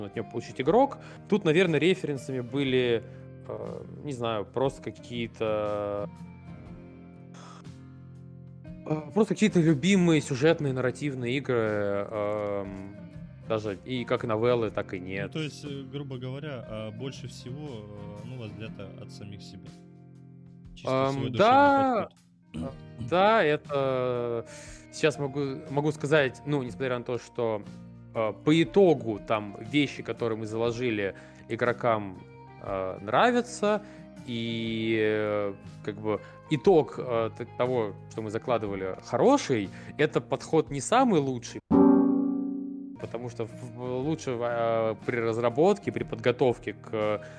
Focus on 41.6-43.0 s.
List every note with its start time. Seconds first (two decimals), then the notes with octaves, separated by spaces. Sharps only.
41.71 G3 B3 C#4 G4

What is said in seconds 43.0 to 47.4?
потому что лучше э, при разработке, при подготовке к